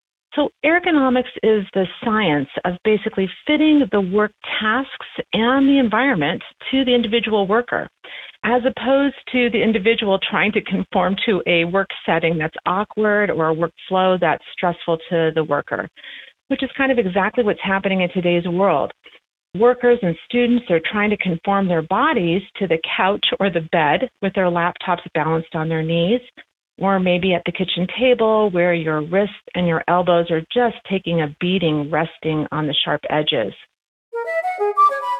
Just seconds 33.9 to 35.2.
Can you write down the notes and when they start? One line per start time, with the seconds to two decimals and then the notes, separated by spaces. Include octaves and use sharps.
34.13 A#4
34.25 E5
34.42 F#5
34.59 G#4
34.75 D6
34.90 C#5
35.02 B5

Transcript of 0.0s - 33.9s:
So, ergonomics is the science of basically fitting the work tasks and the environment to the individual worker as opposed to the individual trying to conform to a work setting that's awkward or a workflow that's stressful to the worker, which is kind of exactly what's happening in today's world. Workers and students are trying to conform their bodies to the couch or the bed with their laptops balanced on their knees, or maybe at the kitchen table where your wrists and your elbows are just taking a beating resting on the sharp edges.